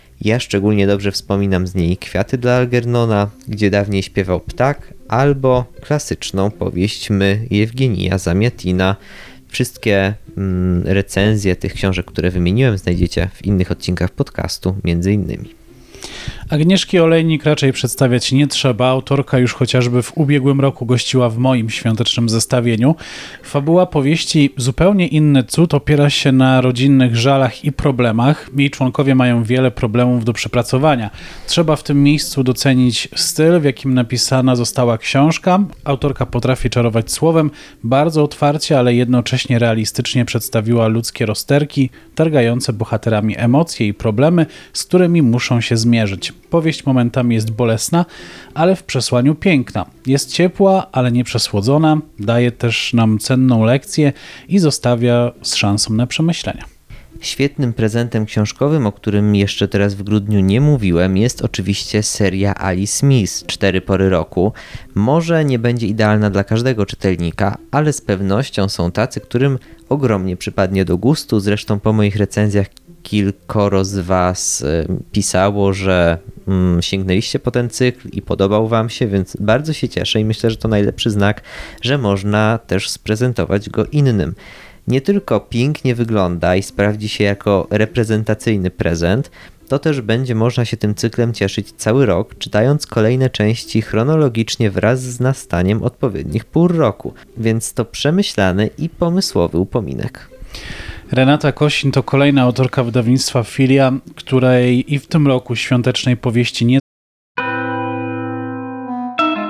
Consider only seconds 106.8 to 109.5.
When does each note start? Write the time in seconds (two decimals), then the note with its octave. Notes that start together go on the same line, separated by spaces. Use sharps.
107.38 A2 C4 B4
108.84 B3
109.19 D#4 E5
109.36 G#3 F4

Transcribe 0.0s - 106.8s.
Ja szczególnie dobrze wspominam z niej Kwiaty dla Algernona, gdzie dawniej śpiewał ptak, albo klasyczną powieść My Jewgenija Zamiatina. Wszystkie mm, recenzje tych książek, które wymieniłem, znajdziecie w innych odcinkach podcastu, między innymi. Agnieszki Olejnik raczej przedstawiać nie trzeba. Autorka już chociażby w ubiegłym roku gościła w moim świątecznym zestawieniu. Fabuła powieści Zupełnie inny cud opiera się na rodzinnych żalach i problemach. Jej członkowie mają wiele problemów do przepracowania. Trzeba w tym miejscu docenić styl, w jakim napisana została książka. Autorka potrafi czarować słowem, bardzo otwarcie, ale jednocześnie realistycznie przedstawiła ludzkie rozterki, targające bohaterami emocje i problemy, z którymi muszą się zmierzyć. Powieść momentami jest bolesna, ale w przesłaniu piękna. Jest ciepła, ale nie przesłodzona, daje też nam cenną lekcję i zostawia z szansą na przemyślenia. Świetnym prezentem książkowym, o którym jeszcze teraz w grudniu nie mówiłem, jest oczywiście seria Ali Smith Cztery pory roku. Może nie będzie idealna dla każdego czytelnika, ale z pewnością są tacy, którym ogromnie przypadnie do gustu. Zresztą po moich recenzjach kilkoro z Was y, pisało, że mm, sięgnęliście po ten cykl i podobał Wam się, więc bardzo się cieszę i myślę, że to najlepszy znak, że można też sprezentować go innym. Nie tylko pięknie wygląda i sprawdzi się jako reprezentacyjny prezent, to też będzie można się tym cyklem cieszyć cały rok, czytając kolejne części chronologicznie wraz z nastaniem odpowiednich pór roku, więc to przemyślany i pomysłowy upominek. Renata Kosin to kolejna autorka wydawnictwa Filia, której i w tym roku świątecznej powieści nie